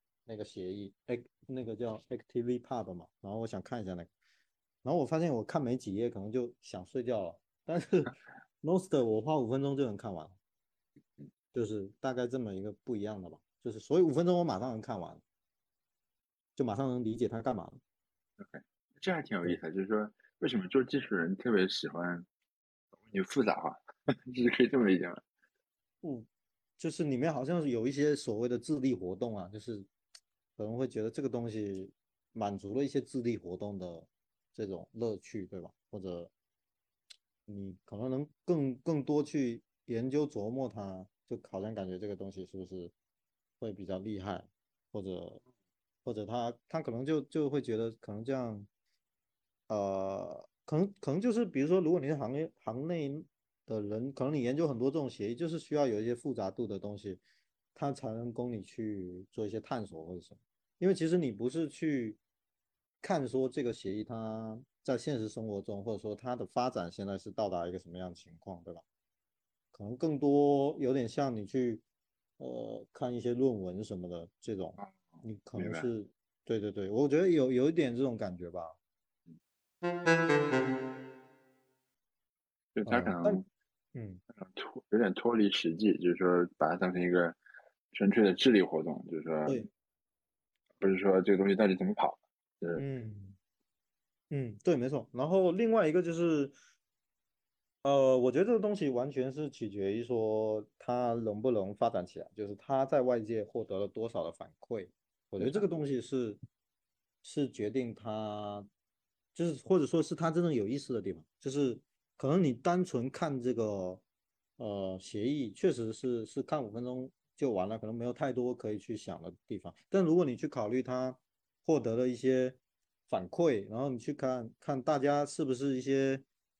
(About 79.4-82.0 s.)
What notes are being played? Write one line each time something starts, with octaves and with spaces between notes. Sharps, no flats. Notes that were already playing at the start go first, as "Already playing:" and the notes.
F3
E3
D3
C3